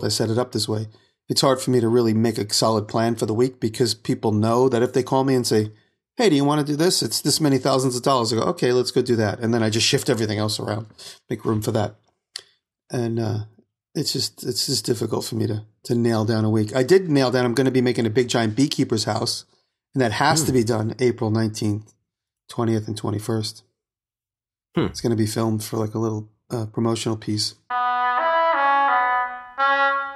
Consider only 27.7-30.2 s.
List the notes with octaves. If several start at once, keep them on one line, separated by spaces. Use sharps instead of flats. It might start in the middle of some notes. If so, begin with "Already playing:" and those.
Already playing: B3
E4
C#4
B3
C#4